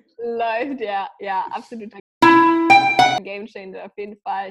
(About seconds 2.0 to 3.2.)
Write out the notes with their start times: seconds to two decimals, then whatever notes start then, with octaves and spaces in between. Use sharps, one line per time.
2.22 E4
2.70 G5
2.99 F#5